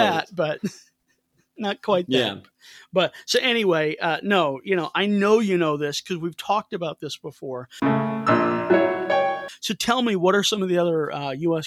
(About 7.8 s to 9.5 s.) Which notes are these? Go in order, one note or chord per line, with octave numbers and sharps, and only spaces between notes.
C#3 A3
A#1 A#2 D4 E6
F#3 E4 C#5
C#5 G5